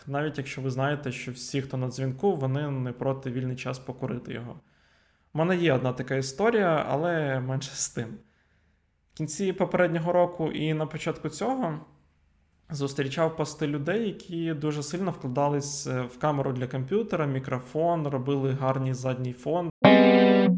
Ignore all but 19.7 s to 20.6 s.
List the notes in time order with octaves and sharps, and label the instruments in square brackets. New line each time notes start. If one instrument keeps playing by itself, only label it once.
[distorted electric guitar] G3 [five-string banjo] G#3 [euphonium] B3 [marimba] C4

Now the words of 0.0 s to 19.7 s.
навіть якщо ви знаєте, що всі, хто на дзвінку, вони не проти вільний час покурити його. У мене є одна така історія, але менше з тим. В кінці попереднього року і на початку цього зустрічав пости людей, які дуже сильно вкладались е, в камеру для комп'ютера, мікрофон, робили гарний задній фон